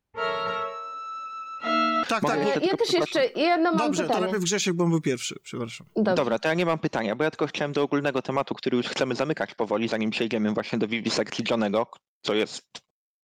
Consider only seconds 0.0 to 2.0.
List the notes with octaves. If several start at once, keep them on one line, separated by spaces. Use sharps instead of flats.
A4 A#4 C#5 E5 A#5 F6
E6
A#3 D#4 E5 F5 E6